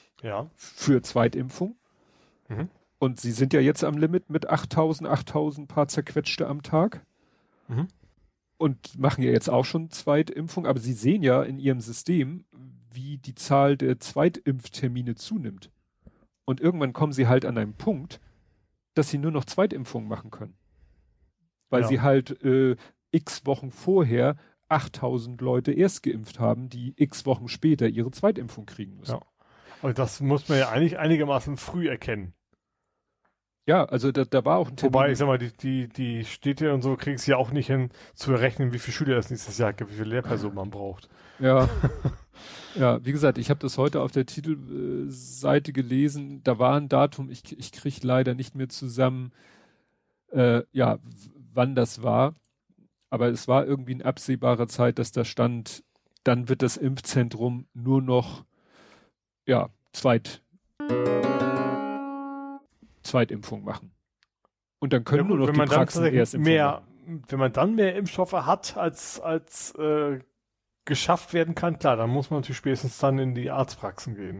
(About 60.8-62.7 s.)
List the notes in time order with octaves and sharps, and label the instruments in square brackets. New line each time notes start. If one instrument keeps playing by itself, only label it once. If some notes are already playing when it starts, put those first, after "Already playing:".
Already playing: [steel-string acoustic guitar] D4
B2
G#3
C3 C#4
C3
G#3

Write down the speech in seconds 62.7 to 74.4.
Zweitimpfung machen. Und dann können ja, gut, nur noch die Praxen erst mehr, wenn man dann mehr Impfstoffe hat, als, als äh, geschafft werden kann, klar, dann muss man natürlich spätestens dann in die Arztpraxen gehen.